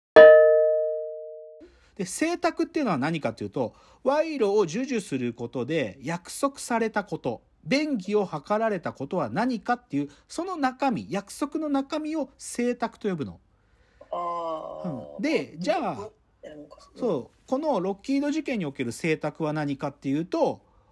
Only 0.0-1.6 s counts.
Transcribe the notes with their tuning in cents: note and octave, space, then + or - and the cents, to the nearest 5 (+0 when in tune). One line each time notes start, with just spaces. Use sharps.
A#4 -30 D#5 +0